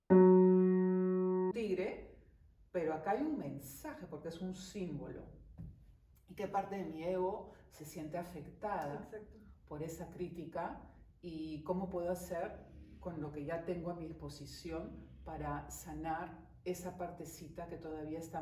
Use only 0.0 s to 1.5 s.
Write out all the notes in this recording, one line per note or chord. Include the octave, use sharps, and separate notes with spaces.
F#3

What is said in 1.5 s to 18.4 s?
tigre, pero acá hay un mensaje porque es un símbolo. Y qué parte de mi ego se siente afectada por esa crítica y cómo puedo hacer con lo que ya tengo a mi disposición para sanar esa partecita que todavía está